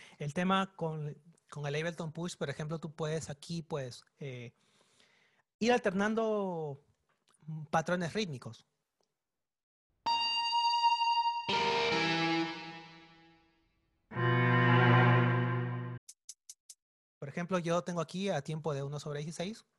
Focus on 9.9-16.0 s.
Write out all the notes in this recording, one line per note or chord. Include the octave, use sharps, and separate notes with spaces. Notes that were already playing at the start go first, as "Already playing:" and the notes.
A#5
G3 A#4
E3
B2 F3